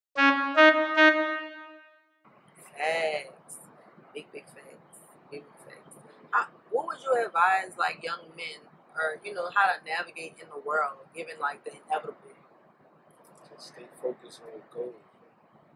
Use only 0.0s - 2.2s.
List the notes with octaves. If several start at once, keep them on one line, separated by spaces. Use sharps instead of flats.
C#4
D#4
D#4